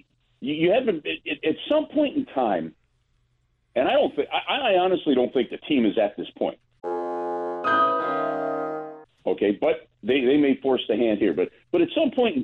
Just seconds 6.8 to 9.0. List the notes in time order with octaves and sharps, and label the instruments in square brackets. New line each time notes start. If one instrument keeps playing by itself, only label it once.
[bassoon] F2 [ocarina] G#5
[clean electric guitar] C#4 B4 [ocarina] E5 [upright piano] D#6 G6
[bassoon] D#3 [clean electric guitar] C#4 F4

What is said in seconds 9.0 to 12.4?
Okay, but they they may force the hand here, but but at some point in